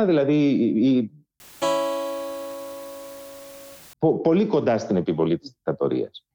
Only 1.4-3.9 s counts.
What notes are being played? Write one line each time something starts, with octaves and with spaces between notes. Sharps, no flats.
C#4 E4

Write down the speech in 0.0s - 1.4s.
δηλαδή